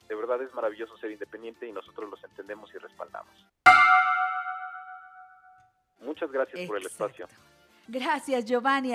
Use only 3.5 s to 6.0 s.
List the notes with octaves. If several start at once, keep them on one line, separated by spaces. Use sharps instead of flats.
F#5 D6 E6 F6 C7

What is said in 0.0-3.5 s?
De verdad es maravilloso ser independiente y nosotros los entendemos y respaldamos.